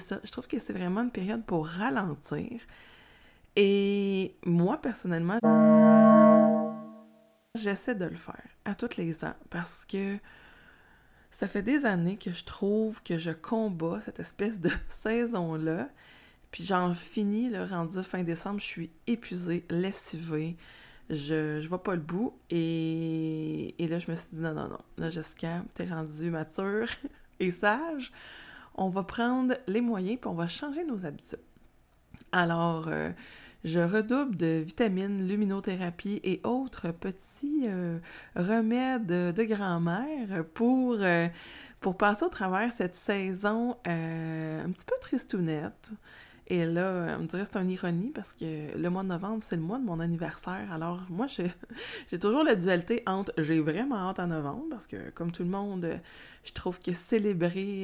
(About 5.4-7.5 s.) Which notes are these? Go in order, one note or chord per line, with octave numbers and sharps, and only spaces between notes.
D#3 A3